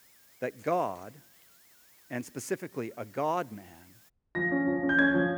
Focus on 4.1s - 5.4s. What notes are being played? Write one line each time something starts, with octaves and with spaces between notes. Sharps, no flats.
F3 A#6
C#4
F3
C#4
G6
C#4 G#6
F3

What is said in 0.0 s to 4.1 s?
that God, and specifically a God man,